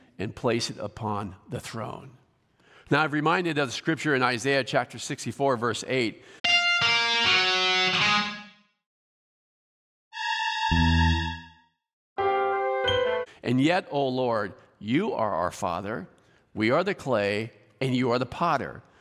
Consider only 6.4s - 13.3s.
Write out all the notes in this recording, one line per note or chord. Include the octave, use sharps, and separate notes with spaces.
F5
A#3
F#3
G#3
A5 A#5 G#6
E2
G#2 C4 G4 F5
C5
B4 G7
A3